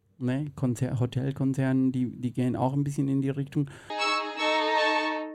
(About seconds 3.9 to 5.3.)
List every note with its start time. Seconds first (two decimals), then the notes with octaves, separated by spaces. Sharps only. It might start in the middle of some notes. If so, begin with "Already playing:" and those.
Already playing: D#4 G#4
3.99 C#6 E6
4.37 D#4 A4 C#6 E6
4.75 A5 C#6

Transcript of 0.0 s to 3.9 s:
ne, Konzer Hotelkonzerne, die, die gehen auch ein bisschen in die Richtung.